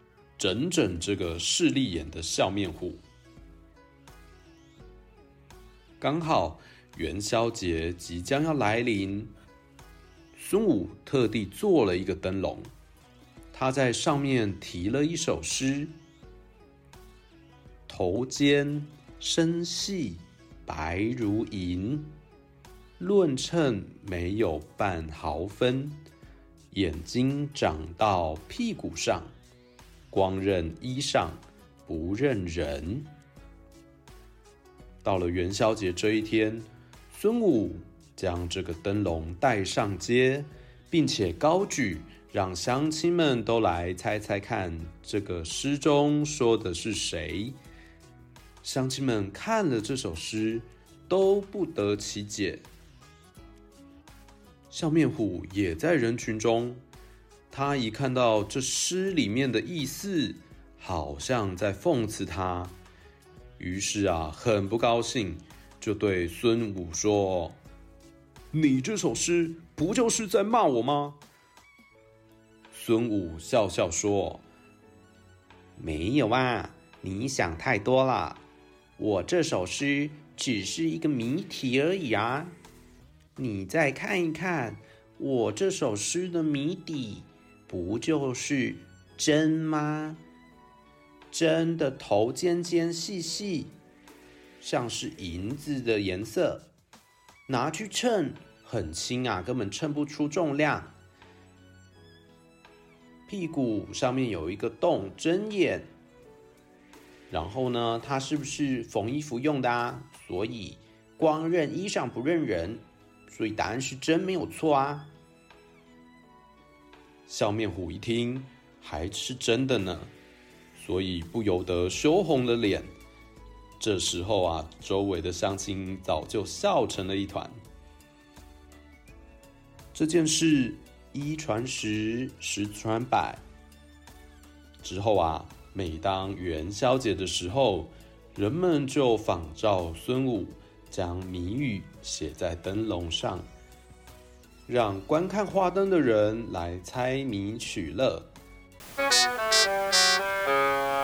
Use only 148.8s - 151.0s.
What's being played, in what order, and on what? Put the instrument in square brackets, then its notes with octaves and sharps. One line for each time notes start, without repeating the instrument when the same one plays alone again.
[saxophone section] C#4
[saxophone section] B3 [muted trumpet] F#4
[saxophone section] A3
[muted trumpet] G4
[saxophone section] G3
[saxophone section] F#3 [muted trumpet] G4
[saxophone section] G3
C#3